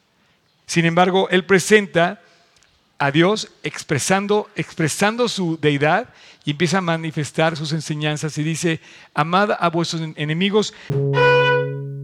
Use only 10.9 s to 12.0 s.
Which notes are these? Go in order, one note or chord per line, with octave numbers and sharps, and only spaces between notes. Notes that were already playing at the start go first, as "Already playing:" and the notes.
Already playing: C#3
B4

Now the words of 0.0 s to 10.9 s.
Sin embargo, Él presenta a Dios expresando, expresando su deidad y empieza a manifestar sus enseñanzas y dice, amad a vuestros enemigos,